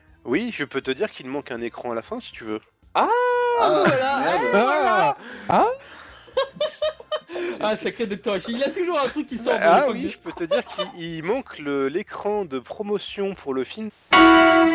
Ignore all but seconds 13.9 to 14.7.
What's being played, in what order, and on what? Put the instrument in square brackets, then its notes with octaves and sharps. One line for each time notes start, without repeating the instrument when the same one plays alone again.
[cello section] E4 [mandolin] F#4 F5 B5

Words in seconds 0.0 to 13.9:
Oui, je peux te dire qu'il manque un écran à la fin si tu veux. Ah, voilà. merde. Ah Ah Ah, sacré Docteur Ishii, il y a toujours un truc qui sort de Ah l'époque oui, je peux te dire qu'il il manque le- l'écran de promotion pour le film